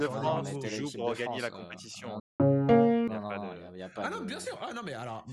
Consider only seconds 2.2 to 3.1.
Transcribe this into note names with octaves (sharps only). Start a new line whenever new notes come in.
C#3
A#3